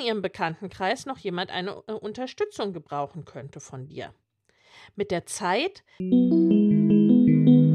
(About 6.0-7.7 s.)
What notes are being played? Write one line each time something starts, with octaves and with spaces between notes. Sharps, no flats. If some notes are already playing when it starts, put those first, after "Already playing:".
Already playing: F#3
B3
E4
G#3
D#3
G#3
B3
D#3
B3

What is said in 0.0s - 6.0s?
ihrem Bekanntenkreis noch jemand eine äh, Unterstützung gebrauchen könnte von dir. Mit der Zeit